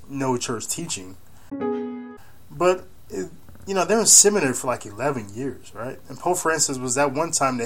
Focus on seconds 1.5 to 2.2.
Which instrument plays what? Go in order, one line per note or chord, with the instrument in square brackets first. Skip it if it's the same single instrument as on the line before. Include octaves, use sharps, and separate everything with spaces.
[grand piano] C#4
[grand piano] B3 [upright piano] G#4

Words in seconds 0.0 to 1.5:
know church teaching,